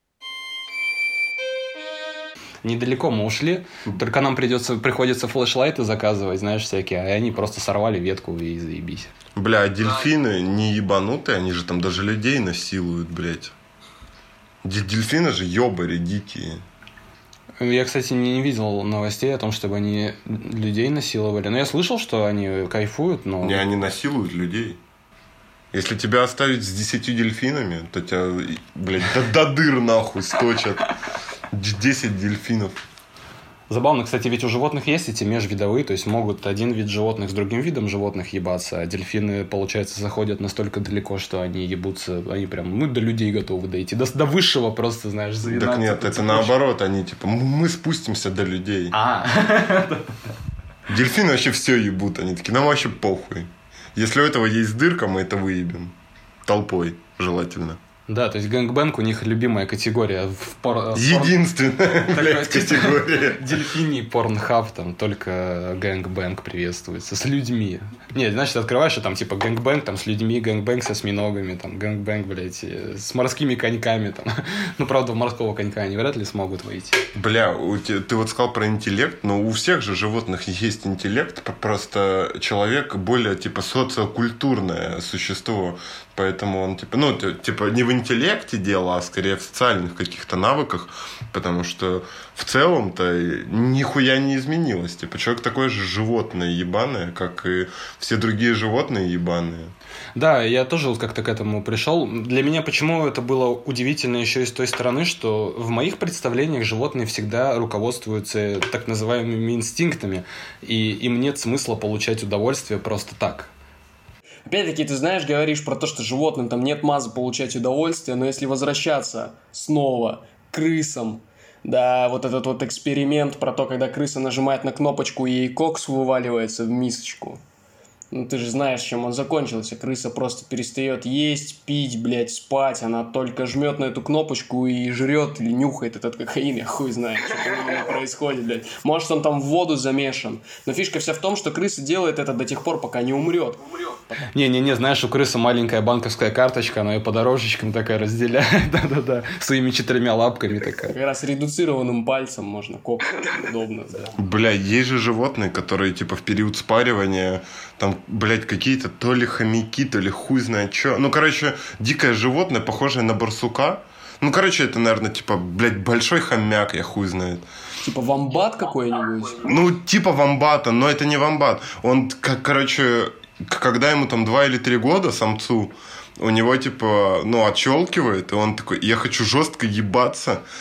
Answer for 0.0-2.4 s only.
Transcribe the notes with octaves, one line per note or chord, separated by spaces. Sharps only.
C6
D7
C5
D#4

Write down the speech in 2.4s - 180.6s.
Недалеко мы ушли, только нам придется, приходится флешлайты заказывать, знаешь, всякие, а они просто сорвали ветку и заебись. Бля, а дельфины не ебанутые, они же там даже людей насилуют, блядь. Дельфины же ебари дикие. Я, кстати, не не видел новостей о том, чтобы они людей насиловали. Но я слышал, что они кайфуют, но... Не, они насилуют людей. Если тебя оставить с десятью дельфинами, то тебя, блядь, до, до дыр нахуй сточат. Д- 10 дельфинов. Забавно, кстати, ведь у животных есть эти межвидовые, то есть могут один вид животных с другим видом животных ебаться, а дельфины, получается, заходят настолько далеко, что они ебутся, они прям, ну, до людей готовы дойти, до, до высшего просто, знаешь, Так завинаться нет, это цепочке. наоборот, они типа, «М- мы спустимся до людей. А, Дельфины вообще все ебут, они такие, нам вообще похуй. Если у этого есть дырка, мы это выебем. Толпой, желательно. Да, то есть gangbang у них любимая категория в пор... Единственная, блядь, Только категория. Дельфиний порнхаб, там только gangbang приветствуется с людьми. Нет, значит, открываешь, там типа gangbang там с людьми, gangbang со осьминогами, там gangbang, блядь, э, с морскими коньками там. Ну, правда, в морского конька они вряд ли смогут войти. Бля, у те- ты вот сказал про интеллект, но у всех же животных есть интеллект, просто человек более, типа, социокультурное существо, поэтому он, типа, ну, типа, не интеллекте дело, а скорее в социальных каких-то навыках, потому что в целом-то нихуя не изменилось, типа, человек такое же животное ебаное, как и все другие животные ебаные. Да, я тоже вот как-то к этому пришел. Для меня почему это было удивительно еще и с той стороны, что в моих представлениях животные всегда руководствуются так называемыми инстинктами, и им нет смысла получать удовольствие просто так. Опять-таки, ты знаешь, говоришь про то, что животным там нет мазы получать удовольствие, но если возвращаться снова к крысам, да, вот этот вот эксперимент про то, когда крыса нажимает на кнопочку и кокс вываливается в мисочку. Ну, ты же знаешь, чем он закончился. Крыса просто перестает есть, пить, блядь, спать. Она только жмет на эту кнопочку и жрет или нюхает этот кокаин. Я хуй знаю, что там у него происходит, блядь. Может, он там в воду замешан. Но фишка вся в том, что крыса делает это до тех пор, пока не умрет. Не-не-не, знаешь, у крысы маленькая банковская карточка, она ее по дорожечкам такая разделяет, да-да-да, своими четырьмя лапками такая. Как раз редуцированным пальцем можно кокс. Удобно, да. Бля, есть же животные, которые, типа, в период спаривания, там, блядь, какие-то то ли хомяки, то ли хуй знает что. Ну, короче, дикое животное, похожее на барсука. Ну, короче, это, наверное, типа, блядь, большой хомяк, я хуй знает. Типа вамбат какой-нибудь. Ну, типа вамбата, но это не вамбат. Он, как, короче, когда ему там 2 или 3 года, самцу, у него, типа, ну, отщелкивает, и он такой, я хочу жестко ебаться.